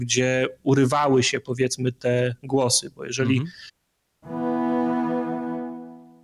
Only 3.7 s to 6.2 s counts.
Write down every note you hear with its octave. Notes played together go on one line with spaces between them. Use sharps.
E3 B3